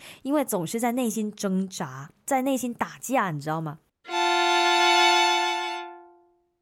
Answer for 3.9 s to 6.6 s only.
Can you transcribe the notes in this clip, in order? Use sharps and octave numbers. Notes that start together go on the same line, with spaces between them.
F4 F#5 A5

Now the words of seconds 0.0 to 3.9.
因为总是在内心挣扎，在内心打架，你知道吗？